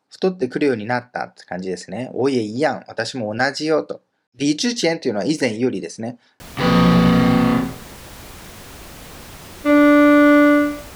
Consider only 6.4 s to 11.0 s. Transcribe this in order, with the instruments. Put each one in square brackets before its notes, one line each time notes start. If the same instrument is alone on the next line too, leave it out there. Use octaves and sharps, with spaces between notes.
[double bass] B1 F3 [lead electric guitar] C3 B4
[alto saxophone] D4